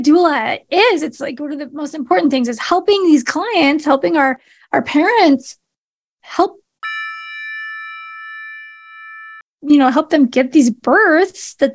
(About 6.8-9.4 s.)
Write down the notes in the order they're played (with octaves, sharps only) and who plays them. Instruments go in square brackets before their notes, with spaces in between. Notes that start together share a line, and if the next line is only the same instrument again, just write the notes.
[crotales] E6 A6 D7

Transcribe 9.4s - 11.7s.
you know, help them get these births that